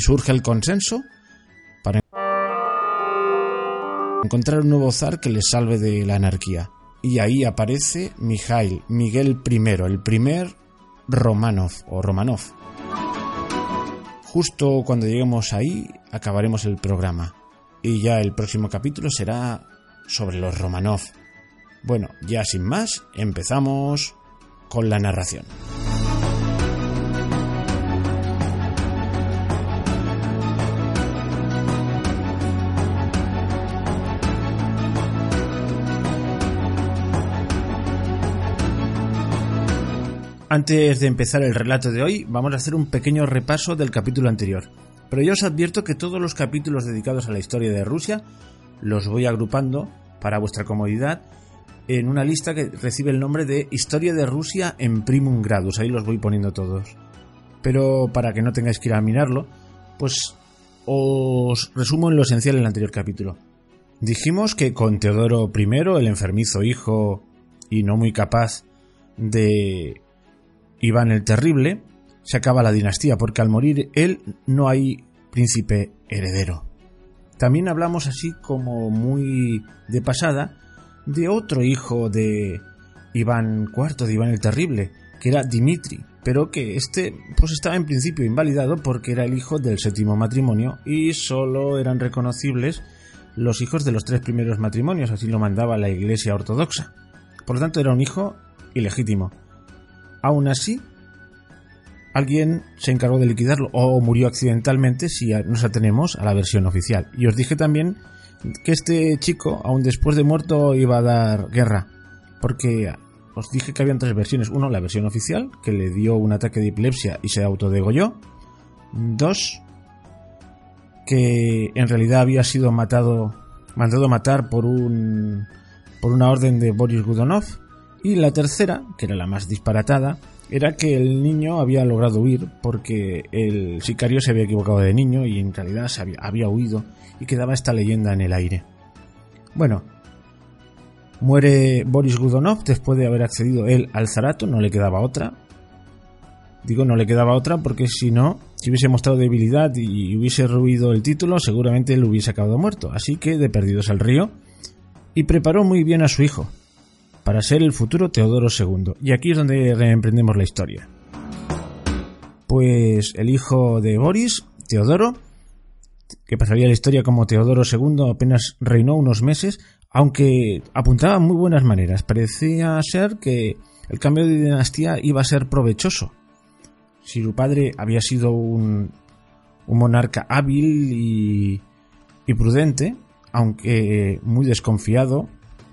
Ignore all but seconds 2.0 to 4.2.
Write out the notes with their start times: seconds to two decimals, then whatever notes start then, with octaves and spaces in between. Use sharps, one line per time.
2.15 G3 A#3
2.32 C4
2.48 F3 A#3
2.65 A3
2.82 G#3
2.99 G3
3.15 G3
3.27 B3
3.32 A#3
3.49 B3
3.65 C4
3.82 D4
3.99 G4